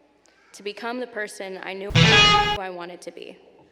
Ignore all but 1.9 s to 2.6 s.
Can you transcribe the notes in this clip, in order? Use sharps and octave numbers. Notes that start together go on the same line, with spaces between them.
E3
A3
G#4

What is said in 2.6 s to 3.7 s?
I wanted to be,